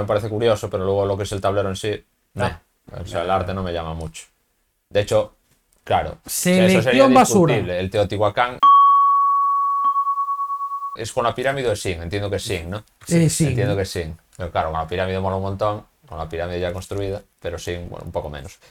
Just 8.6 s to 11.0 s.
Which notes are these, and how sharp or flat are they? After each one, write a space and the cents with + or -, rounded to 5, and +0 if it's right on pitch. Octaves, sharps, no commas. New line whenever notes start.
C#6 +20
C#6 +5